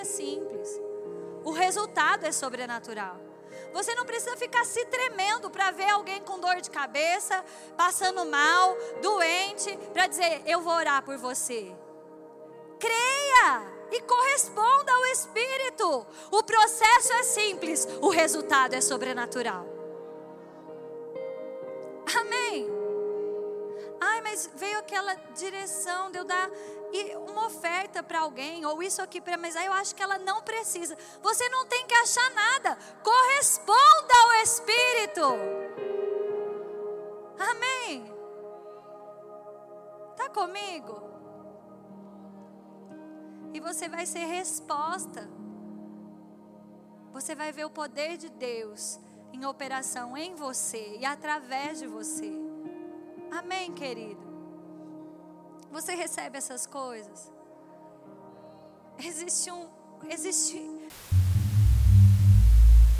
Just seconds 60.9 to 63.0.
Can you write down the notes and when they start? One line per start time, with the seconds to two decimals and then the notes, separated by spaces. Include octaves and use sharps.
61.12 F#2
61.35 G#2
61.65 B1
61.86 G2
62.19 G2
62.33 A1